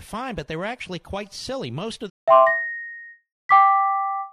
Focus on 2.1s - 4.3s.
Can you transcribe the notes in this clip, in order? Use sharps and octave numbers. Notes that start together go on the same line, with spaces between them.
E5 G5 C6 D6
A#6
G5 D6 B6